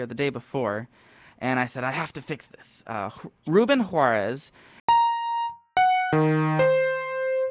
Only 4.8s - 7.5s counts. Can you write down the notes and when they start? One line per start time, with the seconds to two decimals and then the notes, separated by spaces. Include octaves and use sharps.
4.89 A#5
5.77 F#5
6.13 D#3
6.59 C5